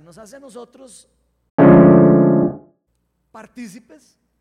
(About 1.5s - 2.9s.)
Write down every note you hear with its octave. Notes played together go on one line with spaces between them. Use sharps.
D3 F3 G#3 A3 C#4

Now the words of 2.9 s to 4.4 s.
partícipes